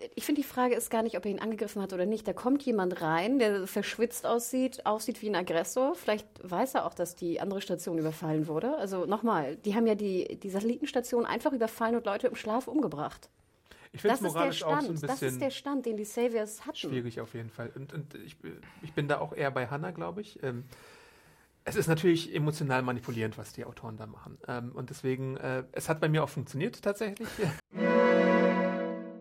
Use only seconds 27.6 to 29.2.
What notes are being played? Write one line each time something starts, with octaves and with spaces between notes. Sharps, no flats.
F#3 A3 A#3 E4 B4 C#5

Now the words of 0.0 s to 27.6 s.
ich finde, die Frage ist gar nicht, ob er ihn angegriffen hat oder nicht. Da kommt jemand rein, der verschwitzt aussieht, aussieht wie ein Aggressor. Vielleicht weiß er auch, dass die andere Station überfallen wurde. Also nochmal, die haben ja die, die Satellitenstation einfach überfallen und Leute im Schlaf umgebracht. Ich finde Das es ist der moralisch auch so Stand. ein das ist bisschen der Stand, den die Saviors hatten. schwierig auf jeden Fall. Und, und ich, ich bin da auch eher bei Hannah, glaube ich. Ähm, es ist natürlich emotional manipulierend, was die Autoren da machen. Ähm, und deswegen, äh, es hat bei mir auch funktioniert tatsächlich.